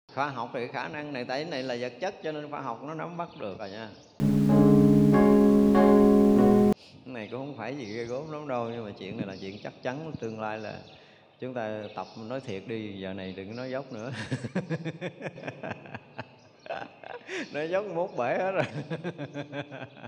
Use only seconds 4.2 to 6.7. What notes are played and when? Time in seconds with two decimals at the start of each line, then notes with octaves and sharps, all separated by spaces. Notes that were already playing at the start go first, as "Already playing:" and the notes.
Already playing: D3 G#3 C#4
4.49 D3 G#3 C#4
5.12 G#3 C#4 F#4 C#5
5.75 G#3 C#4 F#4 C#5
6.37 B2 G#3 B3 F#4